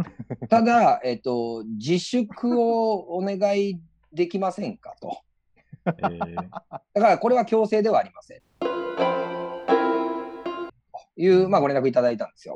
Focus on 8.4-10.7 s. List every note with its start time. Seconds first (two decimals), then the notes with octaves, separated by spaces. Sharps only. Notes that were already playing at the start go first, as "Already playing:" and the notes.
8.61 F4 B4
8.97 F3 F4 C5 G5 B5
9.68 C4 E4 F4 A#4
10.46 F4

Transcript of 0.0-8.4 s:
ただ、えっと、自粛をお願いできませんかと。ーえーだから、これは強制ではありません。